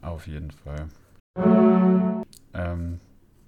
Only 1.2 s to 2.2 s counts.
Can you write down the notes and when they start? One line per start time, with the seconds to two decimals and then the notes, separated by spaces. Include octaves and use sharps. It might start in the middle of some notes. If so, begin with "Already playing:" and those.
1.37 F#3 A3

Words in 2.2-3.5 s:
Ähm,